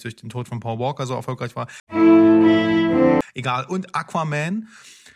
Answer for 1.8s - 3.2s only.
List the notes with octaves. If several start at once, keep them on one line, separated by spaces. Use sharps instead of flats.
A2 F3 A3 E4
E4
F2 D3 C4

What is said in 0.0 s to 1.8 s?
durch den Tod von Paul Walker so erfolgreich war.